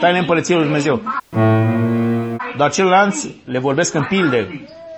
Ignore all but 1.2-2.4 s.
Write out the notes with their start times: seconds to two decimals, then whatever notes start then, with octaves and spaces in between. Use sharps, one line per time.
1.34 A2
1.67 A#2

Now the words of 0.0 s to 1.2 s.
Tainele împărăției lui Dumnezeu.